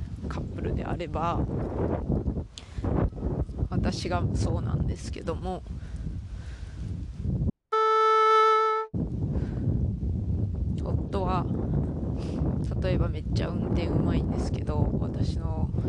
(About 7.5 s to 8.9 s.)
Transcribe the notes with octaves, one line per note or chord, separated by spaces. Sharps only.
A4